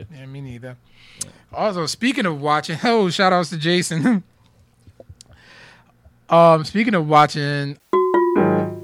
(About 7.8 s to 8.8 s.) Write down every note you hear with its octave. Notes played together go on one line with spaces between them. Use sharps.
F#4
F4
G#2 D#3 F#3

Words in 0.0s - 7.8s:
it. Yeah, me neither. Also, speaking of watching, oh, shout outs to Jason. um, speaking of watching